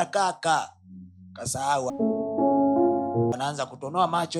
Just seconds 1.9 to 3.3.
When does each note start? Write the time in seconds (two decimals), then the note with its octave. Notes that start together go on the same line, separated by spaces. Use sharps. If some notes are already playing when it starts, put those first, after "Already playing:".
Already playing: C#4
1.99 A3
2.38 C#4
2.76 F4
3.14 A#2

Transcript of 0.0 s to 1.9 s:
kaka kasahau